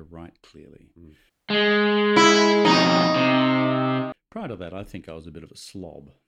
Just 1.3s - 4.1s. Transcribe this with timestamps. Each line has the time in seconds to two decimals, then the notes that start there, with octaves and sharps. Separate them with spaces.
1.50 G#3
2.16 E4
2.65 F2 B2 D#4
3.16 C3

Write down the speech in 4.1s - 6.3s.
Prior to that, I think I was a bit of a slob,